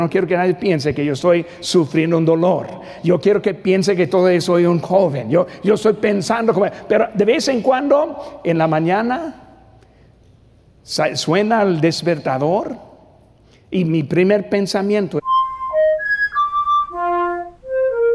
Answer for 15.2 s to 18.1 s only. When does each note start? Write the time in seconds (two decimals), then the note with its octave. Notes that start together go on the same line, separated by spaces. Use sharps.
15.24 C6
15.72 D#5
16.00 G#6
16.34 D6
16.90 F4
17.65 C5
17.90 A#4